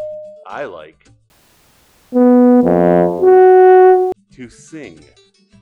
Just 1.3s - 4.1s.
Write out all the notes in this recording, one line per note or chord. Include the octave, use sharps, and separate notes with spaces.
B3
F2
F#4